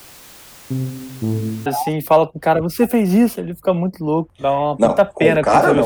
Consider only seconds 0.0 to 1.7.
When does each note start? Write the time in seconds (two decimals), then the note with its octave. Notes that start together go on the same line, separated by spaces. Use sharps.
0.70 C3
1.22 A2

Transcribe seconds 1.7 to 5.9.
assim, e fala com o cara, você fez isso? Ele fica muito louco. Dá uma Não, puta com pena o cara, os